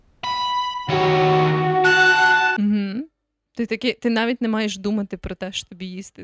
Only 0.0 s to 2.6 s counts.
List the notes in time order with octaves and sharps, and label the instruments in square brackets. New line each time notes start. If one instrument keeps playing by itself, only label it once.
[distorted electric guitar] B5
[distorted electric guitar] D#3 C#5 [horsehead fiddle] F#4
[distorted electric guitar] A5 [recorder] F#6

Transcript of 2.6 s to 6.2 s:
Угу. Ти такий, ти навіть не маєш думати про те, що тобі їсти.